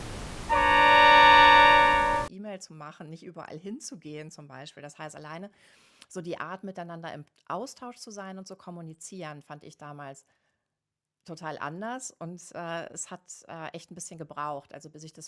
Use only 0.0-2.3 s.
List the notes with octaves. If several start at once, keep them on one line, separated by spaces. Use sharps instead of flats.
D4 B4 C#5 D5 A#5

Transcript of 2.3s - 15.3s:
E-Mail zu machen, nicht überall hinzugehen zum Beispiel. Das heißt, alleine so die Art, miteinander im Austausch zu sein und zu kommunizieren, fand ich damals total anders und äh, es hat äh, echt ein bisschen gebraucht, also bis ich das